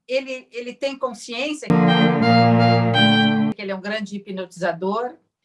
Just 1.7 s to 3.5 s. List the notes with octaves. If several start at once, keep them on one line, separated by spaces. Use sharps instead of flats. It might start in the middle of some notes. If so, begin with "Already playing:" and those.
Already playing: D3 F3 A#3
G5
A#2 F3 A#3 F5
F5
D3 A3 G5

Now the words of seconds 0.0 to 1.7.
ele, ele tem consciência